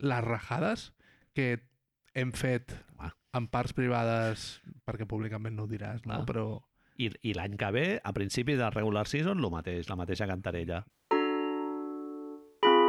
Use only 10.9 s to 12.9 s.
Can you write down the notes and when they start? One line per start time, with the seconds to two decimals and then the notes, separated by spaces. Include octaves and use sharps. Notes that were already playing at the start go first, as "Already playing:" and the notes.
11.11 D4 F#4 A4 A#5
12.63 C4 F4 G#4 B5